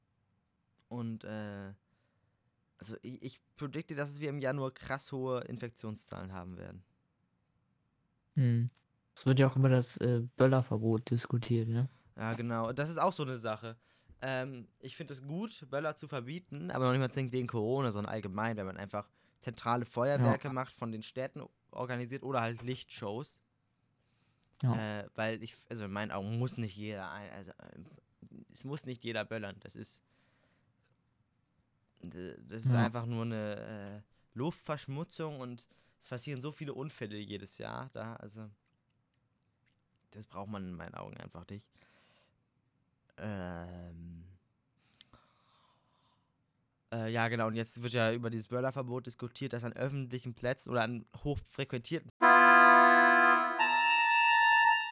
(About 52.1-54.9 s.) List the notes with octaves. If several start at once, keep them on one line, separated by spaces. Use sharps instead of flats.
B3 E4 F4
A5 A#5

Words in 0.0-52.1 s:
Und, äh, also ich, ich predikte, dass wir im Januar krass hohe Infektionszahlen haben werden. Hm. Es wird ja auch über das äh, Böllerverbot diskutiert, ne? Ja, genau. Das ist auch so eine Sache. Ähm, ich finde es gut, Böller zu verbieten, aber noch nicht mal zwingend wegen Corona, sondern allgemein, wenn man einfach zentrale Feuerwerke macht, von den Städten organisiert oder halt Lichtshows. Ja. Äh, weil ich, also in meinen Augen muss nicht jeder, ein, also ähm, es muss nicht jeder böllern. Das ist, das ist Ja. einfach nur eine äh, Luftverschmutzung und es passieren so viele Unfälle jedes Jahr da, also das braucht man in meinen Augen einfach nicht. Ähm. Äh, ja, genau. Und jetzt wird ja über dieses Böllerverbot diskutiert, dass an öffentlichen Plätzen oder an hochfrequentierten